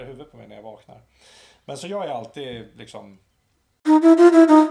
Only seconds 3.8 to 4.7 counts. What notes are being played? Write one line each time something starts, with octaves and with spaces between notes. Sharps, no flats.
D#4
E4
F4
E4
D#4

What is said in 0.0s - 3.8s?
huvudet på mig när jag vaknar. Men så jag är alltid liksom,